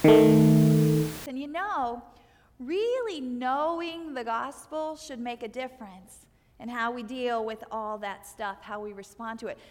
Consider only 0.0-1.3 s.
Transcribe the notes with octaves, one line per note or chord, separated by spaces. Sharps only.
D#3 A3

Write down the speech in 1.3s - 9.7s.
And you know, really knowing the gospel should make a difference in how we deal with all that stuff, how we respond to it.